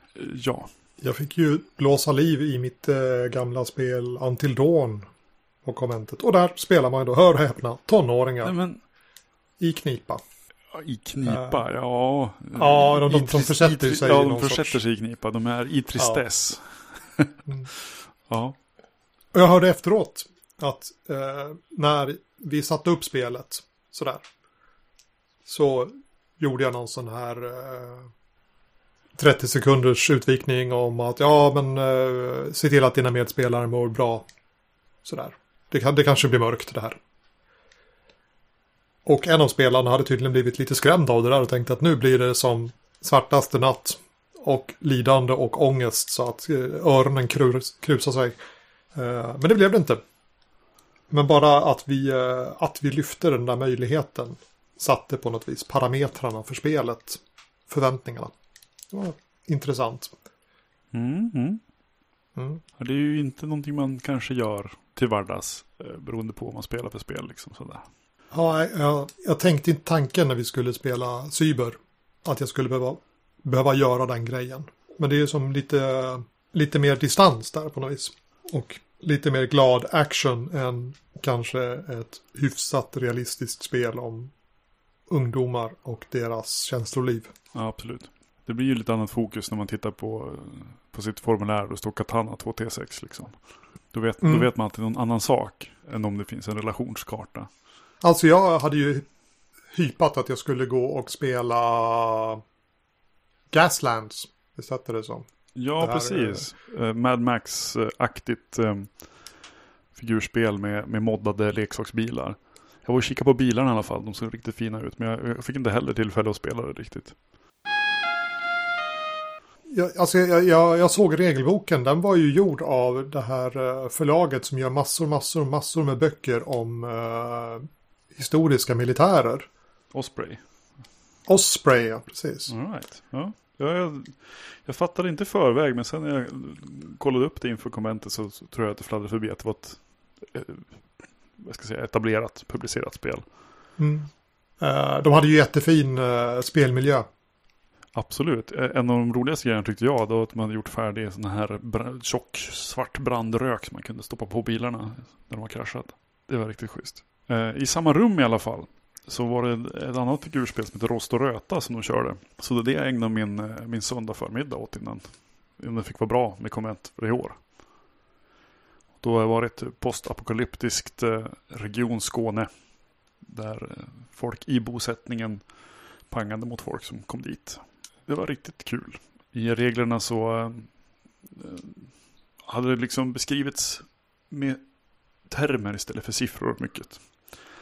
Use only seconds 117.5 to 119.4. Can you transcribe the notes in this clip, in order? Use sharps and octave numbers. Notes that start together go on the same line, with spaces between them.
G#5
F5
F5
D#5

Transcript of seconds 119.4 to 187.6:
Jag, alltså jag, jag, jag såg regelboken. Den var ju gjord av det här eh, förlaget som gör massor, massor, massor med böcker om eh, historiska militärer. Osprey. Osprey, ja, precis. All right. Ja. Ja, jag, jag fattade inte förväg, men sen när jag kollade upp det inför kommentet så, så tror jag att det fladdrade förbi att det var ett eh, vad ska jag säga, etablerat, publicerat spel. Mm. Eh, de hade ju jättefin eh, spelmiljö. Absolut. En av de roligaste grejerna tyckte jag då att man gjort färdig sån här tjock svart brandrök som man kunde stoppa på bilarna när de var kraschat. Det var riktigt schysst. I samma rum i alla fall så var det ett annat figurspel som heter Rost och Röta som de körde. Så det är det jag ägnade min, eh, min söndag förmiddag åt innan, innan det fick vara bra med komment för i år. Då har jag varit postapokalyptiskt eh, region Skåne. Där eh, folk i bosättningen pangade mot folk som kom dit. Det var riktigt kul. I reglerna så hade det liksom beskrivits med termer istället för siffror mycket.